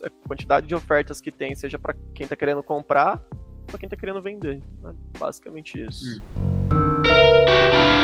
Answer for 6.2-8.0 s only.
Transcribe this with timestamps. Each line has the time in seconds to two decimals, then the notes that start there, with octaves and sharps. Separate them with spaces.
6.36 F#1
6.71 F2 D3 D#3 E6
7.05 C#2 A#4 B4 E5
7.48 F#4 G4
7.73 D4 E4 F5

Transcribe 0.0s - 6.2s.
A quantidade de ofertas que tem, seja para quem tá querendo comprar para quem tá querendo vender. Né? Basicamente isso.